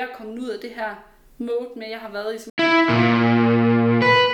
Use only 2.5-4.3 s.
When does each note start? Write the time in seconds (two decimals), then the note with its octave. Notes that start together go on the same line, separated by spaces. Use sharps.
2.59 E4
2.89 A#2
4.02 B4